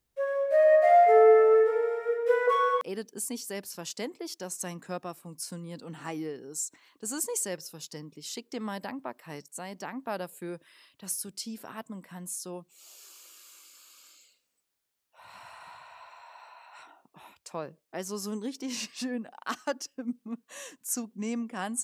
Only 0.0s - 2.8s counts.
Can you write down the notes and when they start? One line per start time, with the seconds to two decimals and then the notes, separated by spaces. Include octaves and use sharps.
0.17 C#5
0.51 D#5
0.82 F5
1.08 A4
1.65 A#4
2.27 B4
2.49 C#6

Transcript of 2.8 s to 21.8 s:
Ey, das ist nicht selbstverständlich, dass dein Körper funktioniert und heil ist. Das ist nicht selbstverständlich. Schick dir mal Dankbarkeit. Sei dankbar dafür, dass du tief atmen kannst, so oh, toll. Also so einen richtig schönen Atemzug nehmen kannst.